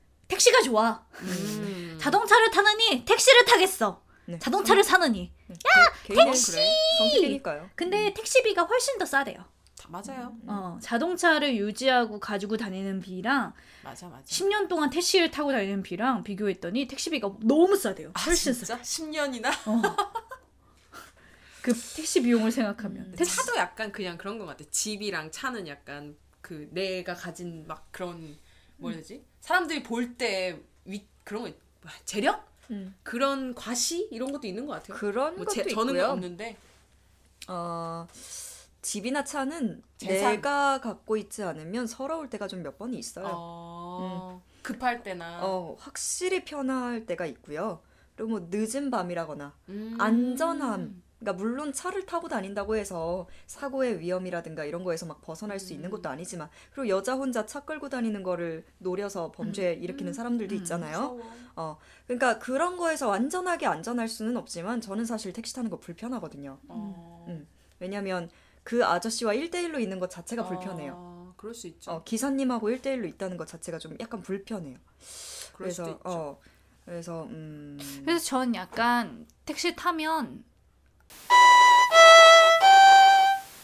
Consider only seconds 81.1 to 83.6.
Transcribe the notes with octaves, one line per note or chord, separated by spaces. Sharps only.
B5
E5
G5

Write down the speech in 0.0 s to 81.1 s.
택시가 좋아. 음. 자동차를 타느니 택시를 타겠어. 네. 자동차를 사느니. 개, 개인은 그래. 선택이니까요. 근데 택시비가 훨씬 더 싸대요. 다 맞아요. 어, 자동차를 유지하고 가지고 다니는 비랑 맞아 맞아. 10년 동안 택시를 타고 다니는 비랑 비교했더니 택시비가 너무 싸대요. 아, 훨씬 싸. 진짜 10년이나 어. 그 택시 비용을 생각하면 택시 차도 약간 그냥 그런 것 같아. 집이랑 차는 약간 그 내가 가진 막 그런 뭐라 해야 되지? 사람들이 볼 때 위 그런 거 있- 뭐야, 재력? 음. 그런 과시 이런 것도 있는 것 같아요. 그런 뭐 것도 제, 저는 있고요. 없는데 어, 집이나 차는 재산. 내가 갖고 있지 않으면 서러울 때가 좀 몇 번이 있어요. 어, 급할 때나 어, 확실히 편할 때가 있고요. 그리고 뭐 늦은 밤이라거나 음. 안전함. 그러니까 물론 차를 타고 다닌다고 해서 사고의 위험이라든가 이런 거에서 막 벗어날 수 있는 것도 아니지만 그리고 여자 혼자 차 끌고 다니는 거를 노려서 범죄 일으키는 사람들도 있잖아요. 어, 그러니까 그런 거에서 완전하게 안전할 수는 없지만 저는 사실 택시 타는 거 불편하거든요. 어. 음. 왜냐면 그 아저씨와 1대1로 있는 것 자체가 불편해요. 어, 그럴 수 있죠. 어, 기사님하고 1대1로 있다는 것 자체가 좀 약간 불편해요. 그래서 있죠. 어 그래서 음 그래서 전 약간 택시 타면